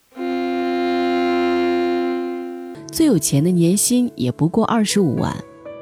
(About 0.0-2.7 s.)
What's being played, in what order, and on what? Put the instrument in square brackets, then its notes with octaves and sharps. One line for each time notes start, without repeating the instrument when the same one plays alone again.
[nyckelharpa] C4 F4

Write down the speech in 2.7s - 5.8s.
最有钱的年薪也不过二十五万，